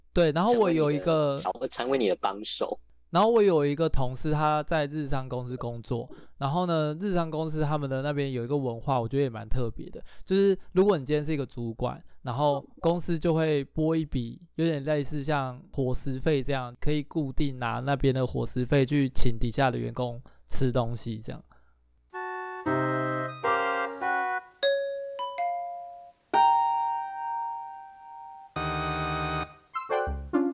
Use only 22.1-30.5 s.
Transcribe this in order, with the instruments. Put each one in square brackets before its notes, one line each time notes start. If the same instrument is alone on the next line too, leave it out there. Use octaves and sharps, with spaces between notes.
[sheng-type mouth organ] F#4 A5
[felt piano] C3 D#4 [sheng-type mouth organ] C5 D#5 E5
[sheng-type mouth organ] D#6
[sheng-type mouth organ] C#4 [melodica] G4 C5 F5 [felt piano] A#4 D6
[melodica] F#4 B4 [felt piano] G5
[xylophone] C#5
B5
F5
[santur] G5 A#5
[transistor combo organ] D2 D#3 G4 D#5 F#5 D#6
[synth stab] C6 E6
F#4 A4 C5 D5 G5 F#6
C#2
C#4 D4 F4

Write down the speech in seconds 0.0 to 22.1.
对，然后我有一个会成为你的帮手。然后我有一个同事，他在日商公司工作。然后呢，日商公司他们的那边有一个文化，我觉得也蛮特别的。就是如果你今天是一个主管，然后公司就会拨一笔，有点类似像伙食费这样，可以固定拿那边的伙食费去请底下的员工吃东西，这样。